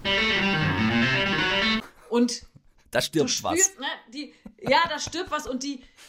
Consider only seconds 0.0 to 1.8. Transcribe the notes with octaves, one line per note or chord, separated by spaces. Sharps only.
G3
A3
G3
F#3
G3
D#3
G2
F#2
A2
A#2
C3
G3
G3
D#3
F#3
G3
A3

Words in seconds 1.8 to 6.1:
Und Da stirbt was. spürst, ne, die, ja, da stirbt was und die